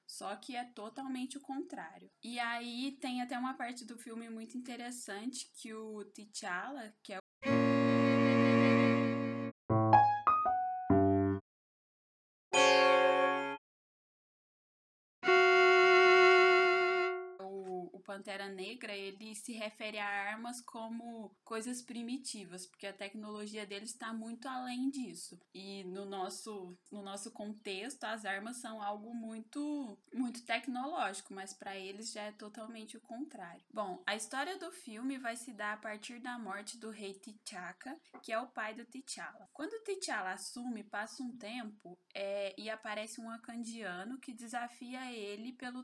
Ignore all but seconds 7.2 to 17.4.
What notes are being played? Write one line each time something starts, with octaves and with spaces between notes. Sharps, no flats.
A#2 C#4
A2
G#5
D#6
F#5
G2
C#3 C#4 F#4 C5 A5 D#7 G7
F#4 F5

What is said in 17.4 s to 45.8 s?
o, o Pantera Negra, ele se refere a armas como coisas primitivas, porque a tecnologia deles está muito além disso. E no nosso, no nosso contexto as armas são algo muito, muito tecnológico, mas para eles já é totalmente o contrário. Bom, a história do filme vai se dar a partir da morte do rei T'Chaka, que é o pai do T'Challa. Quando T'Challa assume, passa um tempo é, e aparece um wakandiano que desafia ele pelo